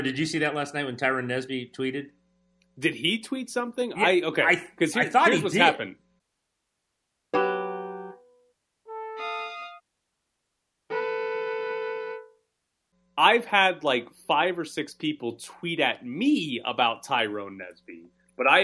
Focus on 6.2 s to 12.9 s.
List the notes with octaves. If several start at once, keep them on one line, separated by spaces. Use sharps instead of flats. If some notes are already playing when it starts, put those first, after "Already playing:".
F#3 G4 B4
A4
F5 D#6
A4 B4